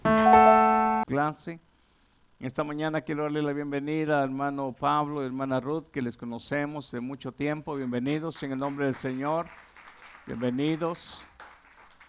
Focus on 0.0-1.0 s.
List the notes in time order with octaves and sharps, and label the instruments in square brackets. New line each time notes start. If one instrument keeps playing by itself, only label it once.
[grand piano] A3
[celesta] F#5
[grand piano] A4
[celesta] E5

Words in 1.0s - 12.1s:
clase. Esta mañana quiero darle la bienvenida al hermano Pablo y hermana Ruth, que les conocemos de mucho tiempo. Bienvenidos en el nombre del Señor. Bienvenidos.